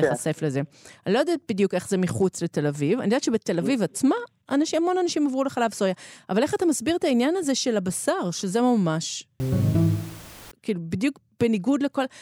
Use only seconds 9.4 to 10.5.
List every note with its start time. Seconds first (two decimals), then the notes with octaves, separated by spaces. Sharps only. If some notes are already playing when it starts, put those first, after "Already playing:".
Already playing: C3
9.52 G#2 F#3
9.63 D#3
9.74 G#2 E3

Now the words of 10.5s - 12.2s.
כאילו, בדיוק בניגוד לכל,